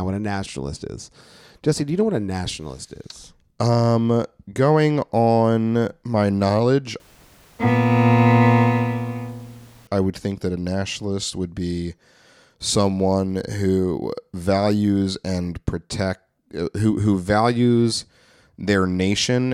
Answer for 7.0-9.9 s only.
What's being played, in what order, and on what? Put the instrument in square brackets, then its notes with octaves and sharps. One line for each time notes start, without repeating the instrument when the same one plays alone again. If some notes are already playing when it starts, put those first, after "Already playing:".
[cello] A#2 B3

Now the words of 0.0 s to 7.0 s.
what a nationalist is. Jesse, do you know what a nationalist is? Um, going on my knowledge,